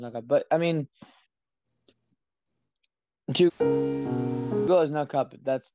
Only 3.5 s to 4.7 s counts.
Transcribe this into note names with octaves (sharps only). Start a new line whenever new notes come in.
C#2 A#4
B2
G#3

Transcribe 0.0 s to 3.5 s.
no cup. But I mean, two